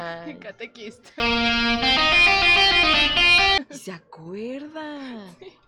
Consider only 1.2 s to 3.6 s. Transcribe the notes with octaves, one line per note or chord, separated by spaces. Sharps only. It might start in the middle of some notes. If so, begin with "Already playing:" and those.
Already playing: A#3
C4
D#4
F4
G4
F4
G4
F4
D#4
D4
F4
G4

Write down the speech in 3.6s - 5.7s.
Y se acuerda.